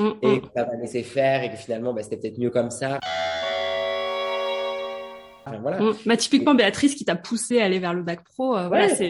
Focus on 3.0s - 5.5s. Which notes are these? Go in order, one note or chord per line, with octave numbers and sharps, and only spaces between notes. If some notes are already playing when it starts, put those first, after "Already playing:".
E5 F#5
A#3 G4 C#5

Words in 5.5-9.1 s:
Enfin, voilà. Bah, typiquement, Béatrice qui t'a poussé à aller vers le bac pro, euh, voilà, c'est